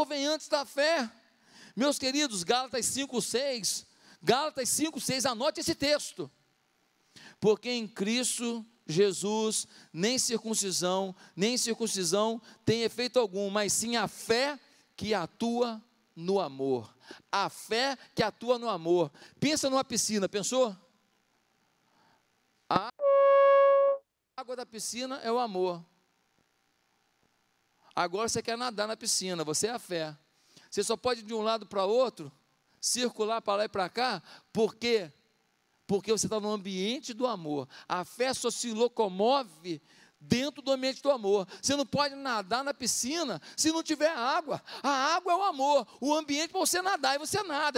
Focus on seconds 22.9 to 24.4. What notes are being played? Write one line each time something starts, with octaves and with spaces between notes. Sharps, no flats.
C#5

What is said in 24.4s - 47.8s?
água da piscina é o amor. Agora você quer nadar na piscina, você é a fé. Você só pode ir de um lado para outro, circular para lá e para cá, porque porque você está no ambiente do amor. A fé só se locomove dentro do ambiente do amor. Você não pode nadar na piscina se não tiver água. A água é o amor. O ambiente para você nadar e você nada,